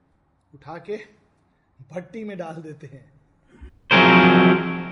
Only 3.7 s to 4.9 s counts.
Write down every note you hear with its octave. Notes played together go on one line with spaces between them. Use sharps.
F3 F#3 C4 G#4 A#4 C5